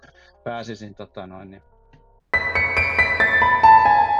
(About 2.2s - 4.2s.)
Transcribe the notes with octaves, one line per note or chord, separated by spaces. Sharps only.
B6
C#7
D7
B6
A6
B5
A5
G#5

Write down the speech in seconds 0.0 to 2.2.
pääsisin tota, noin, niin,